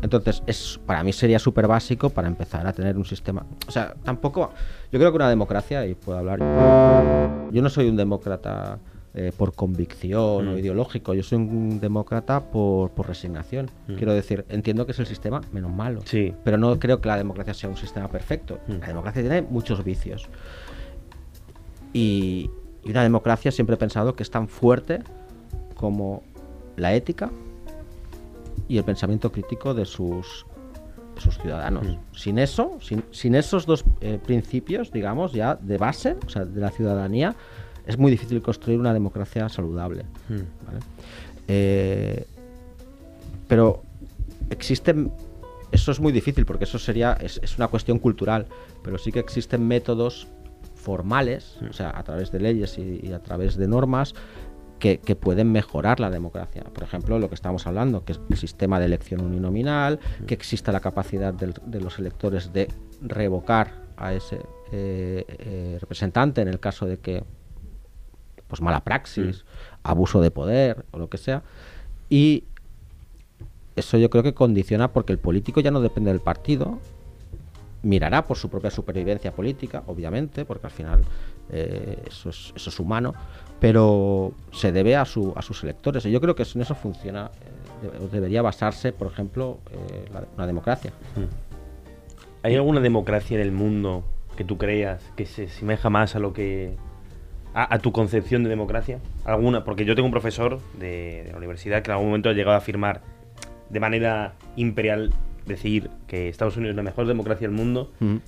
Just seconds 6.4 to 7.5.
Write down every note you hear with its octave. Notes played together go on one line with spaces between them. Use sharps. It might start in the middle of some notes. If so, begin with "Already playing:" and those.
Already playing: D2
C3
D2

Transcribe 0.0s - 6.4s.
Entonces, es, para mí sería súper básico para empezar a tener un sistema. O sea, tampoco. Yo creo que una democracia, y puedo hablar.